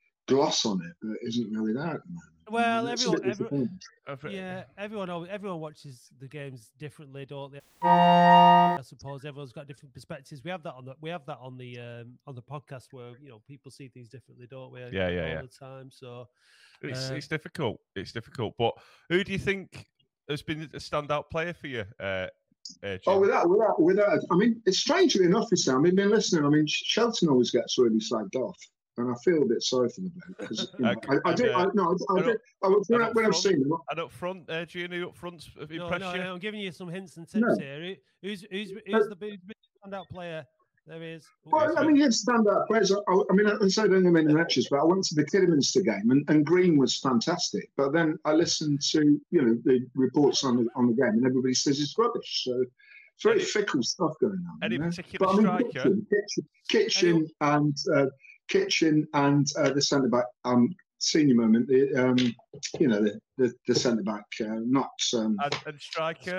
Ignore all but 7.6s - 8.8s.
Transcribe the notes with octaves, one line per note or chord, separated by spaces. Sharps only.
F3 A#5